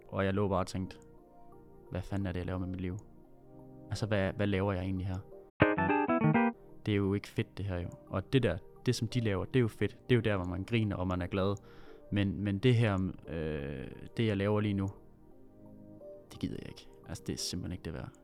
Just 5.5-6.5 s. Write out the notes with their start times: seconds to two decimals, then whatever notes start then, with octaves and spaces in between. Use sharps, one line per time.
5.62 D4 D#4 G#4 C5 D5
5.77 F#2 E3 A5
5.89 D4 G4 G#4 A5
6.08 B3 E4
6.21 D#3 A3
6.34 A#3 G4 B4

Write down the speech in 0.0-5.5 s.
Og jeg lå bare og tænkte, hvad fanden er det, jeg laver med mit liv? Altså, hvad, hvad laver jeg egentlig her?